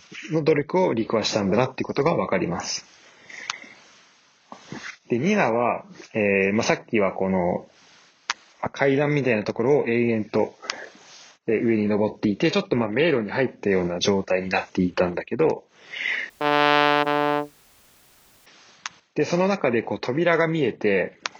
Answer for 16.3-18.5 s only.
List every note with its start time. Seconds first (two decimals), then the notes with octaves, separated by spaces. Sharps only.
16.41 D3
17.05 D3